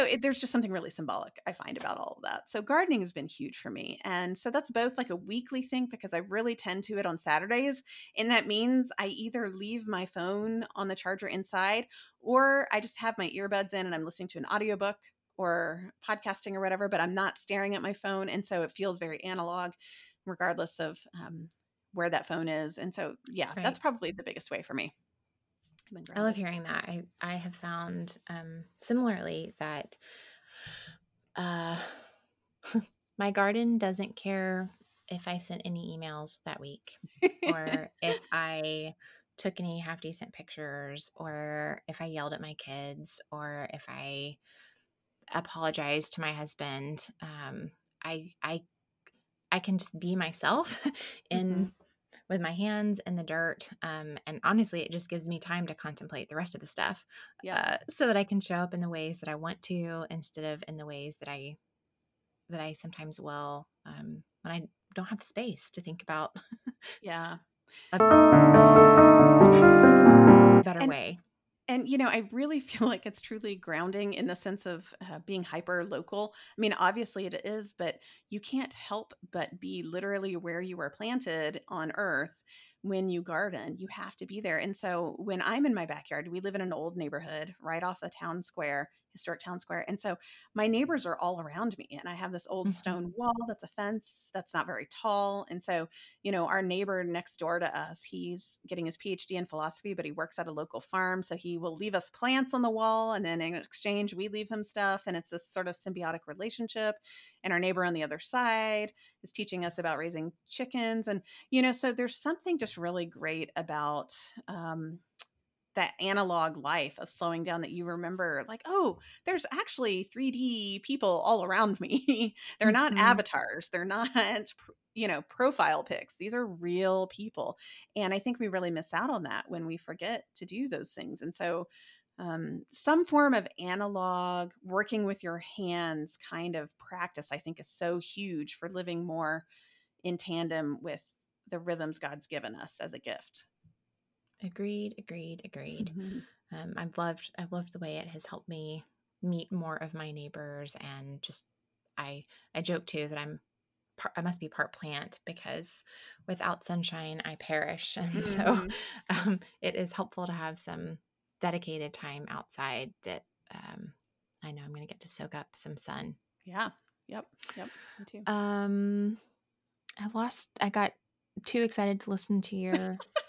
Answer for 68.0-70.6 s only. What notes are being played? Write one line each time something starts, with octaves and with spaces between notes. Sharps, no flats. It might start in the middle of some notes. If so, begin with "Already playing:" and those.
Already playing: A3 A4
D#4
D3
A3
A4
D#4
D3
G3
F4
C4
A#2
G3